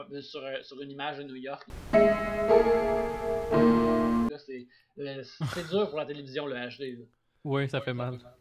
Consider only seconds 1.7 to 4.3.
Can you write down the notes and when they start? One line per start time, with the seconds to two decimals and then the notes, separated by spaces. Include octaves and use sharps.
1.93 G#3 E5 C#7
2.48 A3 A#3 G#4 A4
3.51 A#2 D#3 A3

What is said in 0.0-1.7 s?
sur, euh, sur une image de New York.